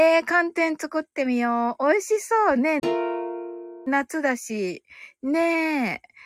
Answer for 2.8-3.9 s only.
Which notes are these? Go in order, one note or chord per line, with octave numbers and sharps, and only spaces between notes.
A3 F4 A#4